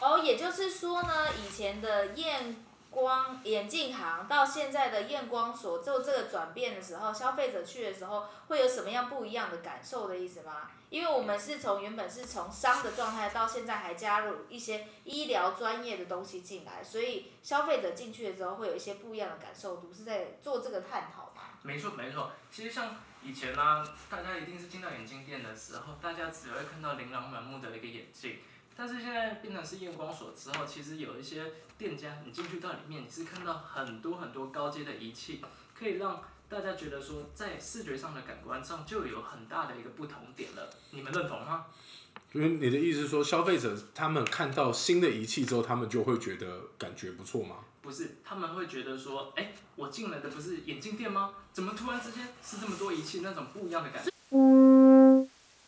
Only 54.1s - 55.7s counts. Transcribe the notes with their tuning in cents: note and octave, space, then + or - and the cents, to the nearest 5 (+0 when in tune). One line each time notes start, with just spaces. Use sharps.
C4 +20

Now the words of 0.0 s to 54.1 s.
哦，也就是说呢，以前的验光眼镜行到现在的验光所做这个转变的时候，消费者去的时候会有什么样不一样的感受的意思吗？因为我们是从原本是从商的状态到现在还加入一些医疗专业的东西进来，所以消费者进去的时候会有一些不一样的感受度，是在做这个探讨吗？没错没错，其实像以前呢、大家一定是进到眼镜店的时候，大家只会看到琳琅满目的一个眼镜。但是现在变成是验光所之后，其实有一些店家，你进去到里面，你是看到很多很多高阶的仪器，可以让大家觉得说，在视觉上的感官上就有很大的一个不同点了。你们认同吗？因为你的意思是说，消费者他们看到新的仪器之后，他们就会觉得感觉不错吗？不是，他们会觉得说，哎、我进来的不是眼镜店吗？怎么突然之间是这么多仪器，那种不一样的感觉？